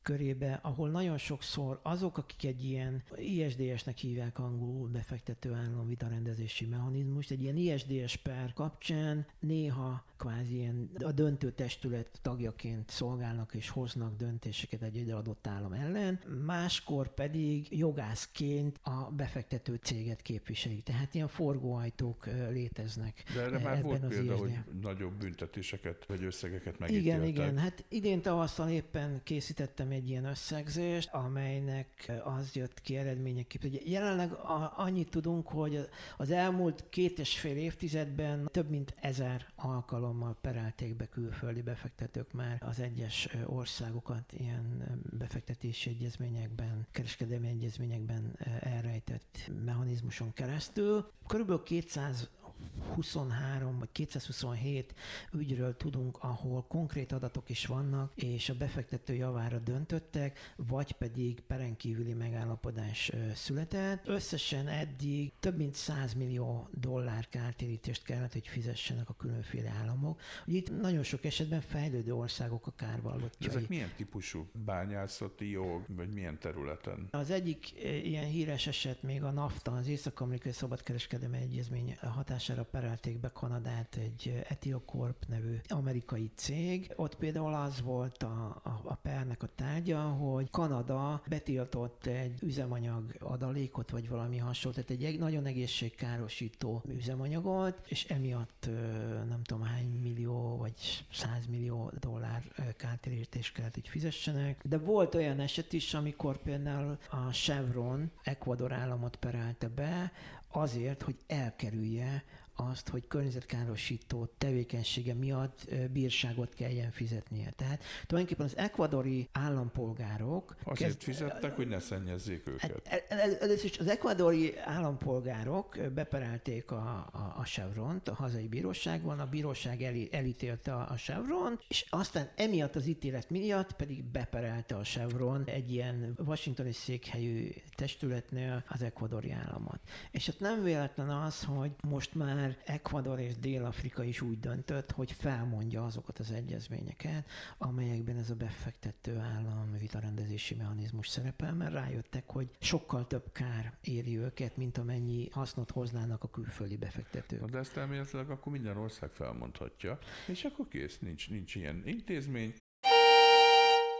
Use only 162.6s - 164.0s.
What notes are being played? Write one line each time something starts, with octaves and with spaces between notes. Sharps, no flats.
A#4 G5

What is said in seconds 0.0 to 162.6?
körébe, ahol nagyon sokszor azok, akik egy ilyen ISDS-nek hívják angolul befektető állam vitarendezési mechanizmust, egy ilyen ISDS per kapcsán néha kvázi ilyen a döntő testület tagjaként szolgálnak és hoznak döntéseket egy adott állam ellen, máskor pedig jogászként a befektető céget képviselik. Tehát ilyen forgóajtók léteznek. De erre már volt az példa, hogy nagyobb büntetéseket vagy összegeket megítéltek. Igen, igen. Hát idén tavasszal éppen készítettem egy ilyen összegzést, amelynek az jött ki eredményeképpen. Ugye jelenleg annyit tudunk, hogy az elmúlt két és fél évtizedben több mint ezer alkalommal perelték be külföldi befektetők már az egyes országokat ilyen befektetési egyezményekben, kereskedelmi egyezményekben elrejtett mechanizmuson keresztül. Körülbelül 200 23 vagy 227 ügyről tudunk, ahol konkrét adatok is vannak, és a befektető javára döntöttek, vagy pedig perenkívüli megállapodás született. Összesen eddig több mint 100 millió dollár kártérítést kellett, hogy fizessenek a különféle államok. Ugye itt nagyon sok esetben fejlődő országok a kárvallottjai. Ezek milyen típusú bányászati jog, vagy milyen területen? Az egyik ilyen híres eset még a NAFTA, az Észak-Amerikai Szabadkereskedelmi Egyezmény hatás hatására perelték be Kanadát egy Etiocorp nevű amerikai cég. Ott például az volt a, a, a pernek a tárgya, hogy Kanada betiltott egy üzemanyag adalékot, vagy valami hasonló, tehát egy nagyon egészségkárosító üzemanyagot, és emiatt nem tudom hány millió, vagy százmillió dollár kártérítést kellett, hogy fizessenek. De volt olyan eset is, amikor például a Chevron Ecuador államot perelte be, azért, hogy elkerülje azt, hogy környezetkárosító tevékenysége miatt bírságot kelljen fizetnie. Tehát tulajdonképpen az ekvadori állampolgárok... Azért kezd... fizettek, hogy ne szennyezzék őket. Hát, először is az ekvadori állampolgárok beperelték a, a, a Chevront a hazai bíróságon, a bíróság el, elítélte a, a Chevron, és aztán emiatt az ítélet miatt pedig beperelte a Chevron egy ilyen washingtoni székhelyű testületnél az ekvadori államot. És ott nem véletlen az, hogy most már már Ecuador és Dél-Afrika is úgy döntött, hogy felmondja azokat az egyezményeket, amelyekben ez a befektető állam vitarendezési mechanizmus szerepel, mert rájöttek, hogy sokkal több kár éri őket, mint amennyi hasznot hoznának a külföldi befektetők. Na de ezt elméletileg akkor minden ország felmondhatja, és akkor kész, nincs, nincs ilyen intézmény,